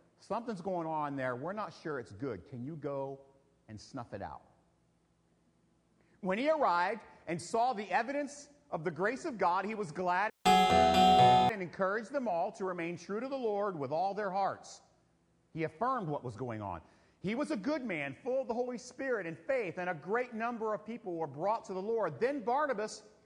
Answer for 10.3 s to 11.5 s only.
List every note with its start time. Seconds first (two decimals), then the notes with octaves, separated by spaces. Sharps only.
10.46 F#3 G#4
10.70 E2
10.94 F#3
11.19 B2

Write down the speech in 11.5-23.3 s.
and encouraged them all to remain true to the Lord with all their hearts. He affirmed what was going on. He was a good man, full of the Holy Spirit and faith, and a great number of people were brought to the Lord. Then Barnabas